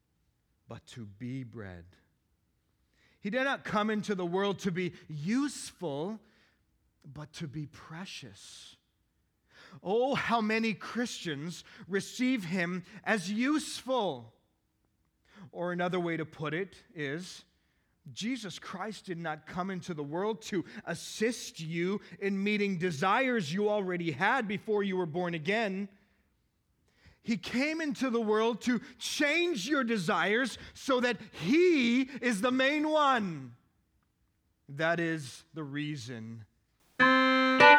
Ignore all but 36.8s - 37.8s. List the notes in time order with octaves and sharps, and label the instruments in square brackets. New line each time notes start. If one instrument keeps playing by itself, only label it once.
[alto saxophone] C4 [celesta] C6 G#6 A6
[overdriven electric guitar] D4 [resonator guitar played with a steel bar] B4 [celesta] A5 A#6